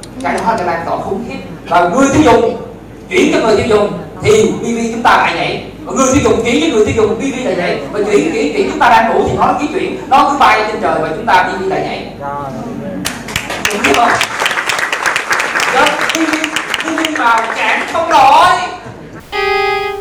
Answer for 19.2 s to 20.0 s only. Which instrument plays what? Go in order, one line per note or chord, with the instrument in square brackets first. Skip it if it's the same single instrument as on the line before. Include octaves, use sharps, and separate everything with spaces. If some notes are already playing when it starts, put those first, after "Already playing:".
[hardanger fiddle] G4 G#4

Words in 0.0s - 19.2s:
cái đó là lan tỏa khủng khiếp. Và người tiêu dùng chuyển cho người tiêu dùng thì BV chúng ta lại nhảy và người tiêu dùng chuyển với người tiêu dùng BV lại nhảy và chuyển chuyển chuyển chúng ta đang ngủ thì nó ký chuyển nó cứ bay trên trời và chúng ta BV lại nhảy đúng không? Đó BV BV vào cản không đổi.